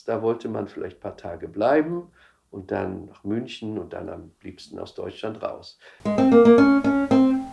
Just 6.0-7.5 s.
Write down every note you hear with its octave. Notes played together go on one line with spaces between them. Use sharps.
G#3
C4
A#3
A#3
C#4
C#4
C4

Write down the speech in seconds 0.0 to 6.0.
Da wollte man vielleicht ein paar Tage bleiben und dann nach München und dann am liebsten aus Deutschland raus.